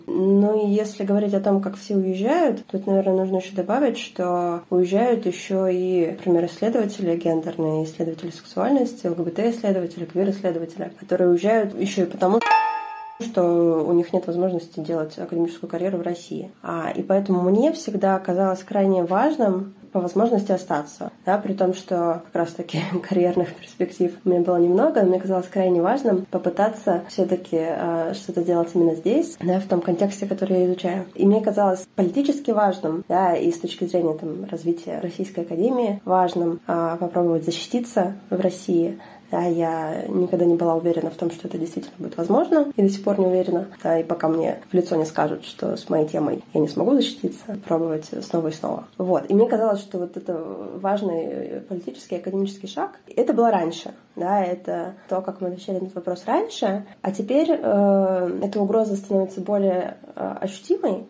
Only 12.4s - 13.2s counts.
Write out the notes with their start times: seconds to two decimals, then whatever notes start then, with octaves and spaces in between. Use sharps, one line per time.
12.41 A#4
12.46 G#4
12.51 A5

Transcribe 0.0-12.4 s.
Ну и если говорить о том, как все уезжают, тут, наверное, нужно еще добавить, что уезжают еще и, например, исследователи гендерные, исследователи сексуальности, ЛГБТ-исследователи, квир-исследователи, которые уезжают еще и потому,